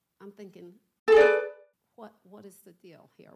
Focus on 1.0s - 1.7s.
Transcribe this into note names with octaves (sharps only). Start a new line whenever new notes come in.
G#4 A4 B4 D5